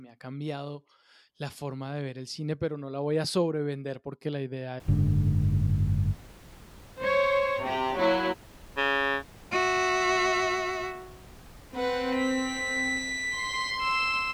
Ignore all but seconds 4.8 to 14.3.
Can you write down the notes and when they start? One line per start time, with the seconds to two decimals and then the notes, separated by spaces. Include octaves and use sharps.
4.88 F#1 G#2 D3
6.99 C5 C#5
7.62 C3 G4
7.96 F#3 A#3 E4
8.77 C#3
9.52 F#4 E5
11.75 C4 B4 F#5
12.16 B6
13.33 C6
13.81 E6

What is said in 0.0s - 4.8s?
me ha cambiado la forma de ver el cine, pero no la voy a sobrevender porque la idea